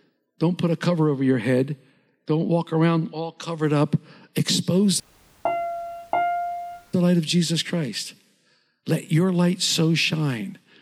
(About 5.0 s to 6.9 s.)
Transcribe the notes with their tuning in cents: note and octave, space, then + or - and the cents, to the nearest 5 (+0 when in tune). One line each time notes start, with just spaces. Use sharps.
F5 -35
F5 +0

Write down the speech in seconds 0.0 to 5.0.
Don't put a cover over your head. Don't walk around all covered up. Expose